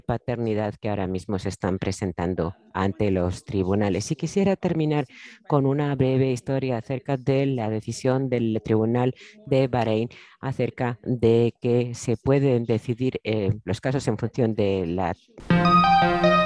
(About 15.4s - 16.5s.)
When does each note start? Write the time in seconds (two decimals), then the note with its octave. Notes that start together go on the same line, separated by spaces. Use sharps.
15.50 F3
15.65 D#6
15.84 G5
16.02 F3
16.24 D#5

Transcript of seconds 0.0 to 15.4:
paternidad que ahora mismo se están presentando ante los tribunales. Y quisiera terminar con una breve historia acerca de la decisión del Tribunal de Bahrein acerca de que se pueden decidir eh, los casos en función de la,